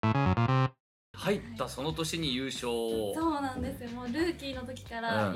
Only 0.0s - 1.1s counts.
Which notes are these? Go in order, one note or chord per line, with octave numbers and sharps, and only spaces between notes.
A2
C#3
F#2
A#2
C3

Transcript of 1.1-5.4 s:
入ったその年に優勝を。そうなんですよ。もうルーキーの時からうん。